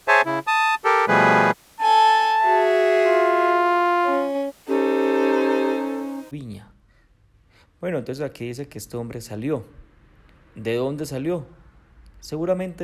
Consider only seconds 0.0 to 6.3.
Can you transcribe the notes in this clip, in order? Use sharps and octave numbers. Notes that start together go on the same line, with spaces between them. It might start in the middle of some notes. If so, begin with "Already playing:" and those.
G#4 C5 C#5 E5 G#5 A5
C#3 E4
A5 D#6
G4 A4 A#4
B2 F3 G3 A3 G#4 B4
A4 G#5 A5
F#4 G#4 E5
F4
C#4
C#4 D#4 G4 A4 C5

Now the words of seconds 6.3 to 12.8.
viña. Bueno, entonces aquí dice que este hombre salió. ¿De dónde salió? Seguramente